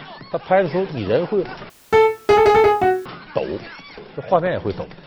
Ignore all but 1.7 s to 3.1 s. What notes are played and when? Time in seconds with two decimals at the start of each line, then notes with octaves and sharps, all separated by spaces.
1.93 A4
2.29 G#4
2.37 A4
2.46 G#4
2.55 A4
2.64 G#4
2.81 F#4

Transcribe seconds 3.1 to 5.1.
抖，这画面也会抖，